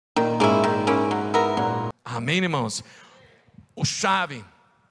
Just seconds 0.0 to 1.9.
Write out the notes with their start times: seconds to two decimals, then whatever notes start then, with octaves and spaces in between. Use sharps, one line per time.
0.16 A#2 D#3 A#3
0.40 G#2 G#3 A#3 C#4 E4
0.64 D#3
0.87 A#3 C#4 E4
1.11 F#3
1.34 B3 E4 A#4
1.57 A#2 F#3 A#3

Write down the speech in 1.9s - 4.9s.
Amém, irmãos? O chave,